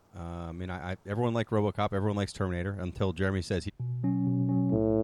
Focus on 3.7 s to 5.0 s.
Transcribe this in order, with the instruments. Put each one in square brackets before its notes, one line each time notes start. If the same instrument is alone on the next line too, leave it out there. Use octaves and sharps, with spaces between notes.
[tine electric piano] B2
F#3 C#4
B2
F#3 C#4
[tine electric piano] B1 [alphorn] A2